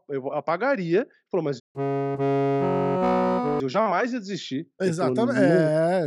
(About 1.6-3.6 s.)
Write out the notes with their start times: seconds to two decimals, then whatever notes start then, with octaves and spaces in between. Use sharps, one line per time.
1.77 C#3
2.18 C#3
2.61 F#3
3.02 B3
3.44 D3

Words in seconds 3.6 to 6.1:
eu jamais ia desistir. Ele falou, Exatamente. "Não." É, Ele falou,